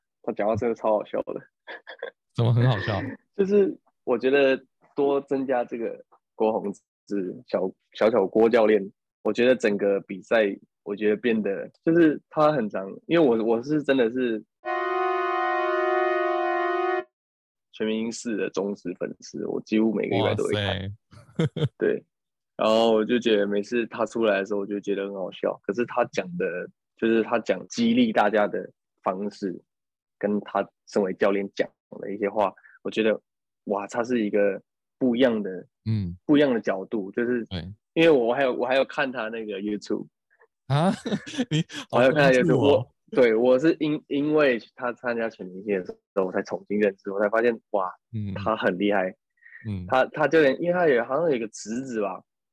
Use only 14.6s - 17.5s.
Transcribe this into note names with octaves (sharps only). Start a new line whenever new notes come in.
F4 F#4 D#5